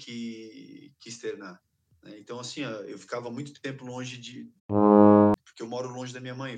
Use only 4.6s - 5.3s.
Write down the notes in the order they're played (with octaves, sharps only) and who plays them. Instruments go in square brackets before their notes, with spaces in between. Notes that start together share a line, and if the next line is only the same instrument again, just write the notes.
[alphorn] G#2